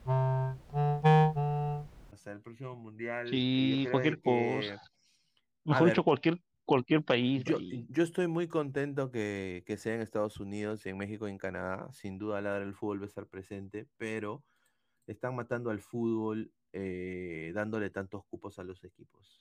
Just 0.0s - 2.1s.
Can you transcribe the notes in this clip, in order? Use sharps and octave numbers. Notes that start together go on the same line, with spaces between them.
C3
D3
D#3
D3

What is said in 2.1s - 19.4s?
O sea, el próximo mundial. Sí, cualquier que- cosa. Mejor dicho, cualquier, cualquier país. Yo, estoy muy contento que, que sea en Estados Unidos, en México y en Canadá. Sin duda, Ladra el fútbol va a estar presente, pero están matando al fútbol eh, dándole tantos cupos a los equipos.